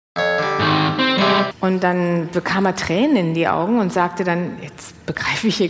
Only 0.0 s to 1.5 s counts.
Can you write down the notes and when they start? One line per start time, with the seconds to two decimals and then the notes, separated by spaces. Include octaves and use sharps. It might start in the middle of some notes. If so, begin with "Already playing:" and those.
0.16 F2 C#5
0.38 D3 G3
0.59 G#2 D#3
0.99 C4
1.18 C3 G3 G#3 C#6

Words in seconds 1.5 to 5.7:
Und dann bekam er Tränen in die Augen und sagte dann, jetzt begreife ich hier